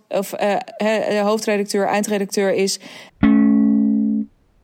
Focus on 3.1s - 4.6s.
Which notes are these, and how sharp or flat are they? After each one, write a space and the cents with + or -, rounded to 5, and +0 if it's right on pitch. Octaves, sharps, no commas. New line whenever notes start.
A3 -30 C#4 +0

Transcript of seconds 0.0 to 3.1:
of, uh, hoofdredacteur, eindredacteur is.